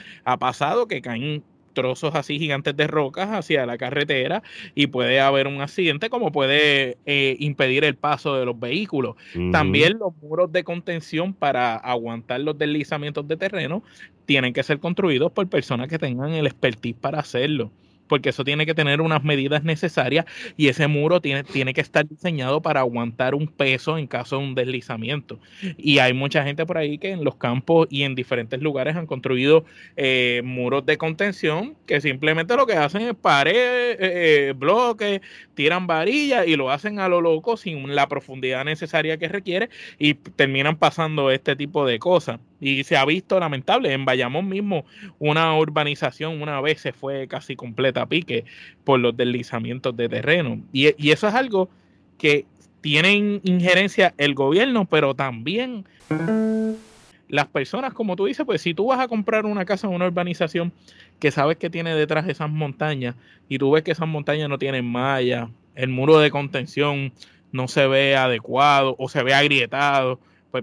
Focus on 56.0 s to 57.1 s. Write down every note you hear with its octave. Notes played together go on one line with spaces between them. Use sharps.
D#3
E3
A3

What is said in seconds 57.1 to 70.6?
las personas, como tú dices, pues si tú vas a comprar una casa en una urbanización que sabes que tiene detrás esas montañas y tú ves que esas montañas no tienen malla, el muro de contención no se ve adecuado o se ve agrietado,